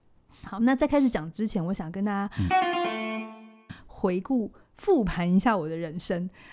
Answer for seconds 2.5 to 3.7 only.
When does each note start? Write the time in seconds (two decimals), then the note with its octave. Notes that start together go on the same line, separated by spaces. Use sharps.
2.51 F#4
2.62 F4
2.73 F4
2.84 A3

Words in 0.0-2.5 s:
好，那在开始讲之前，我想跟大家